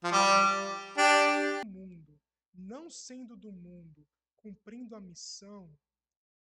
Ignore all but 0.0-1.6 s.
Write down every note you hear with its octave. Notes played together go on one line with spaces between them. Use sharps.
F3
G3
D4 G4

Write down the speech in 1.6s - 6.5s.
mundo, não sendo do mundo, cumprindo a missão,